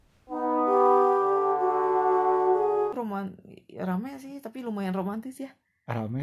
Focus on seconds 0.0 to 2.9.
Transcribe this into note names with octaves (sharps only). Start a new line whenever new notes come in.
B3 D#4
G4
D3
F#4
G#4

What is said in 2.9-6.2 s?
roman ya, rame sih tapi lumayan romantis ya Ramai